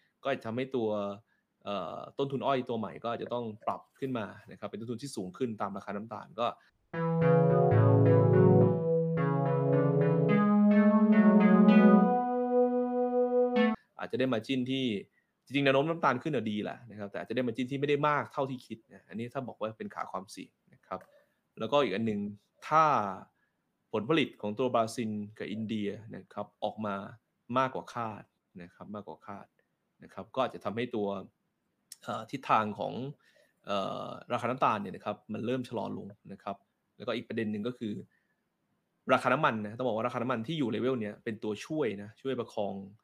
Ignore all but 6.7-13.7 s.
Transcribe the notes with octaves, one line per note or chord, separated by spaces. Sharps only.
E3
C#3
B2
A2
B2
E3
F#3
E3
C#3
E3
D3
E3
G#3
A3
F#3
G#3
B3
A3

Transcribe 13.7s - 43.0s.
อาจจะได้มาจิ้นที่จริงๆแนวโน้มน้ำตาลขึ้นอะดีแหละนะครับแต่อาจจะได้มาจิ้นที่ไม่ได้มากเท่าที่คิดนะอันนี้ถ้าบอกว่าเป็นขาความเสี่ยงนะครับแล้วก็อีกอันหนึ่งถ้าผลผลิตของตัวบราซิลกับอินเดียนะครับออกมามากกว่าคาดนะครับมากกว่าคาดนะครับก็อาจจะทำให้ตัวทิศทางของอราคาน้ำตาลเนี่ยนะครับมันเริ่มชะลอลงนะครับแล้วก็อีกประเด็นหนึ่งก็คือราคาน้ำมันนะต้องบอกว่าราคาน้ำมันที่อยู่เลเวลเนี้ยเป็นตัวช่วยนะช่วยประคอง